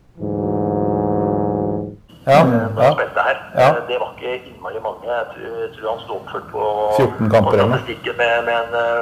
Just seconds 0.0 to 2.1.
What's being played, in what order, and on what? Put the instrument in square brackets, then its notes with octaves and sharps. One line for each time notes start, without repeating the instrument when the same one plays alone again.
[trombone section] D2 G#2 E3 F#3